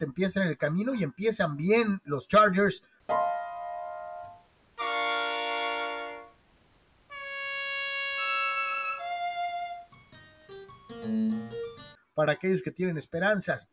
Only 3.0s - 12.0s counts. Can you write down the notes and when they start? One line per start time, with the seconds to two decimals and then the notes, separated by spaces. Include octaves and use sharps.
3.09 D#5 F5 A5 B5 C6
4.80 D4 F4 A#4 F5 C#6
7.12 C#5
8.19 E6
9.01 F5
9.92 C#6
10.13 D#4
10.49 G4
10.69 C#6
10.90 A#3
11.02 A2
11.30 A#2
11.51 A#4
11.63 D6
11.77 D4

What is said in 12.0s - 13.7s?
para aquellos que tienen esperanzas.